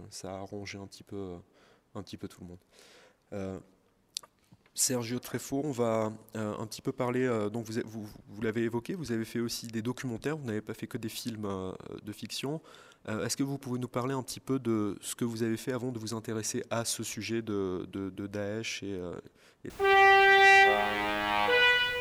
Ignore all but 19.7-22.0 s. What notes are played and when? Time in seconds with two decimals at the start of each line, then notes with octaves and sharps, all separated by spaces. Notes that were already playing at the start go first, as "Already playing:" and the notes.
19.80 G4
20.65 G#2
21.48 B4